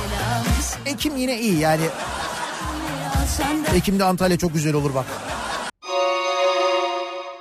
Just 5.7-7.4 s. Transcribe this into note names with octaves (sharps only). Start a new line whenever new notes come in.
F4 F#4 C#5 A#5 C6 D#6